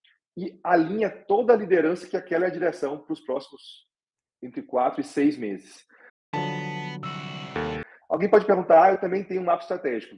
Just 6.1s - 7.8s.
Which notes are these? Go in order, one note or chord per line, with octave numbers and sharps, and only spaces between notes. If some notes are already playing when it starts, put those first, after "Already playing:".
D3 F3 F#3 B3 A5
C2 F#4 E6
D#2 A4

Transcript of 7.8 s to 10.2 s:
Alguém pode perguntar, ah, eu também tenho um mapa estratégico.